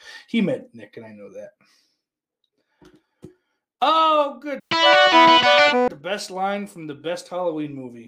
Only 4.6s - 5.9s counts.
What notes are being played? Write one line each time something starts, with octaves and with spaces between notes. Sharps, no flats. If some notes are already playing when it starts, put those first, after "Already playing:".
E4
D5 F#5
F#4
B3 E4
B3
B3 D5 F#5
D4
B3